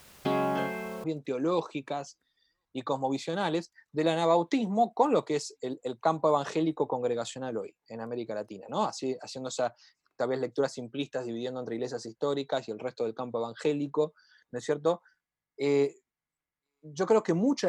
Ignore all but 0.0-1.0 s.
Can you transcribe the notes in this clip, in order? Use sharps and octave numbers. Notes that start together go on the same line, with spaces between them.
C#3 F#3 G#3 C#4
A3 C5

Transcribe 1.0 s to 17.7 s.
bien teológicas, y cosmovisionales del anabautismo con lo que es el, campo evangélico congregacional hoy en América Latina, ¿no? Así, haciendo esa, tal vez lecturas simplistas, dividiendo entre iglesias históricas y el resto del campo evangélico, ¿no es cierto? Eh, yo creo que mucha